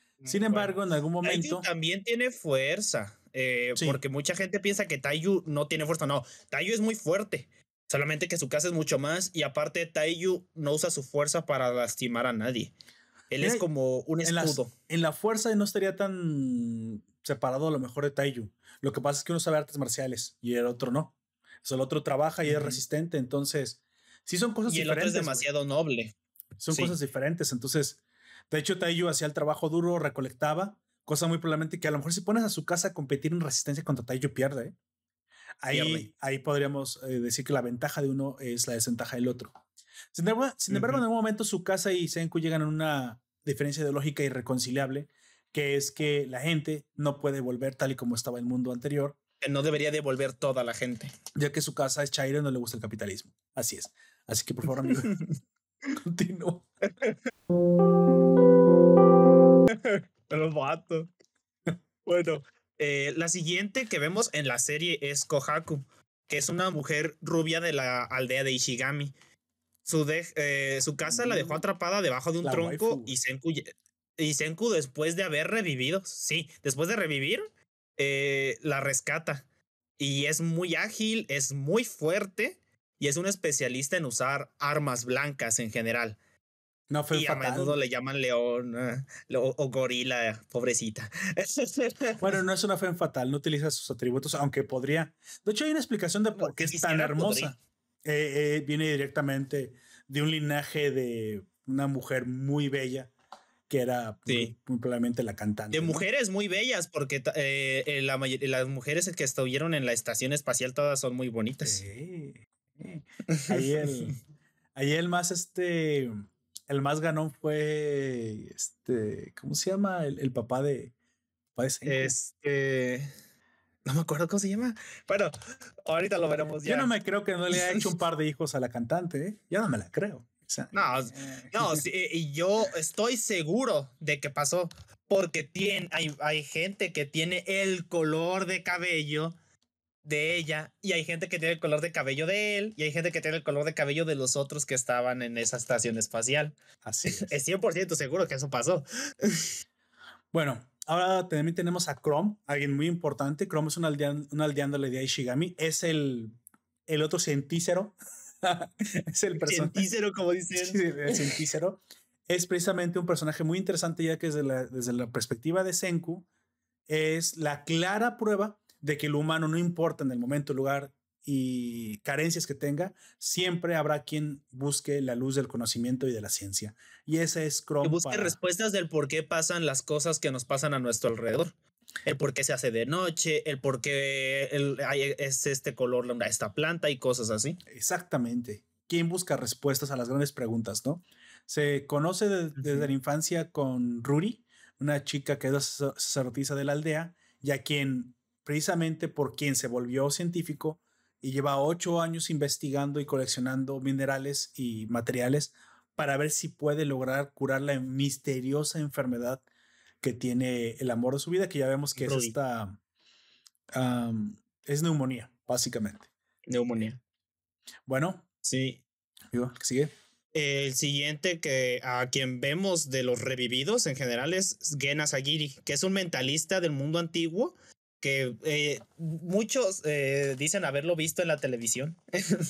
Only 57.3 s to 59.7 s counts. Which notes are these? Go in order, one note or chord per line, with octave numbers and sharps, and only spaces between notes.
F3
G4
C4
B4
F3
G4
C4